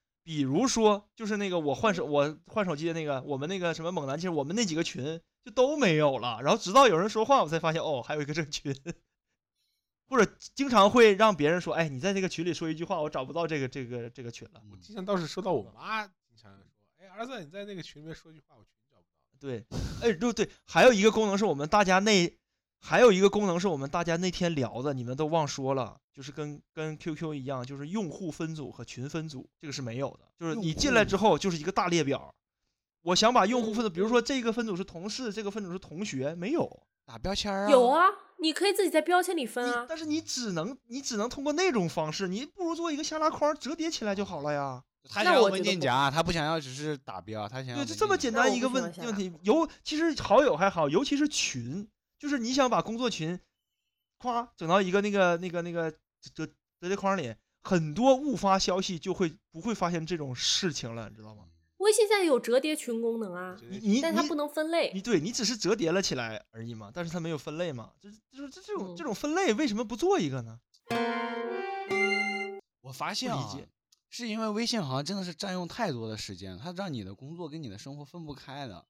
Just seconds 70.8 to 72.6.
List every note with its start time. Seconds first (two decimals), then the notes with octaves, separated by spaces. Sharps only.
70.91 A#3 B3 A4 A#4 C6
71.45 F#4 G4
71.91 G#3 G4 F6 C7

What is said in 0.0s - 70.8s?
比如说就是那个我换手我换手机的那个，我们那个什么猛男，其实我们那几个群就都没有了，然后直到有人说话，我才发现哦，还有一个这个群，或者经常会让别人说，哎，你在这个群里说一句话，我找不到这个这个这个群了。我经常倒是收到我妈经常说，哎，儿子你在那个群里面说句话，我群找不到。对，哎，对对，还有一个功能是我们大家那，还有一个功能是我们大家那天聊的，你们都忘说了，就是跟跟 QQ 一样，就是用户分组和群分组，这个是没有的，就是你进来之后就是一个大列表。我想把用户分组，比如说这个分组是同事，这个分组是同学，没有。打标签啊？有，啊，你可以自己在标签里分啊。但是你只能你只能通过那种方式，你不如做一个下拉框折叠起来就好了呀。他想要文件夹，他不想要只是打标，他想要对，就这么简单一个问问题。尤其是好友还好，尤其是群，就是你想把工作群，夸整到一个那个那个那个折折叠框里，很多误发消息就会不会发现这种事情了，你知道吗？微信现在有折叠群功能啊，你你但它不能分类你。对你只是折叠了起来而已嘛，但是它没有分类嘛，就是就是这这种嗯这种分类为什么不做一个呢？